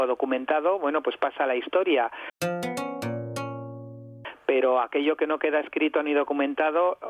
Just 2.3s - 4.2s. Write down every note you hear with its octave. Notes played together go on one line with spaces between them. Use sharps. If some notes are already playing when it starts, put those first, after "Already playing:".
F3
B3
C#4
A#2
C#4